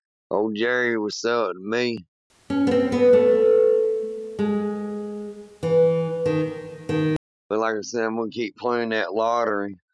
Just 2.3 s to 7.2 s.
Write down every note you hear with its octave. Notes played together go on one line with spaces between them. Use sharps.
C#4
B3
C4
B3
A3
G#3
E3
D#3
D#3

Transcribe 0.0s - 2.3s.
Old Jerry would sell it to me.